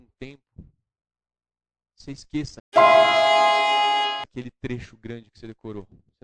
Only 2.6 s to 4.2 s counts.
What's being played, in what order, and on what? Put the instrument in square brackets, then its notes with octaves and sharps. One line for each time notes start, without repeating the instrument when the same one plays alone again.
[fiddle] G#4 [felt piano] E5 F5 C6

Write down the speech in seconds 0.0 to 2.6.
um tempo, você esqueça